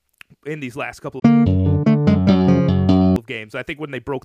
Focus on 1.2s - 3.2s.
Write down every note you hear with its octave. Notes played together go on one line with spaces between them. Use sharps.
D3 A#3
F#2
D3
D3 A3
F#2 G#3
F#2 G3
C#3 F3
F#2
F#2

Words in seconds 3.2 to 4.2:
of games. I think when they broke